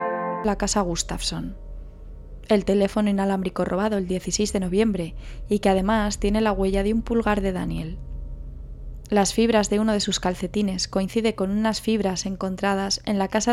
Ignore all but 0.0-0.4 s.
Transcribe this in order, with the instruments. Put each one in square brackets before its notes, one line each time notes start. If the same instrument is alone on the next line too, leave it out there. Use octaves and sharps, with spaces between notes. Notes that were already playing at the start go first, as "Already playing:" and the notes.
Already playing: [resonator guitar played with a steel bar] F3 A3 C4 F4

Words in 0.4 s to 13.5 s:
la casa Gustafson, el teléfono inalámbrico robado el 16 de noviembre y que además tiene la huella de un pulgar de Daniel. Las fibras de uno de sus calcetines coincide con unas fibras encontradas en la casa